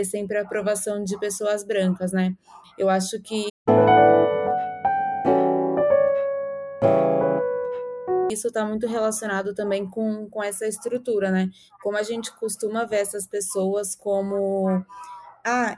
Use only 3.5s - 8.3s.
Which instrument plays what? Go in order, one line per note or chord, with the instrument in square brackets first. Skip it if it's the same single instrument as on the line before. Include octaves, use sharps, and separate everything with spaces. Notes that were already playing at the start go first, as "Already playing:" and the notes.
[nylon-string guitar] A2 E3 B3 D4 [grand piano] A4
[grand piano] B4
F#5
D5
F#5
G5
[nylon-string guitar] E3 G3 C#4 F#4 A4
[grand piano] D5
C#5
[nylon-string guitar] C#3 E3 G3 [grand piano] C#5
[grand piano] B4
F#4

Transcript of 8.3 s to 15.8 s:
isso está muito relacionado também com, com essa estrutura, né? Como a gente costuma ver essas pessoas como ah,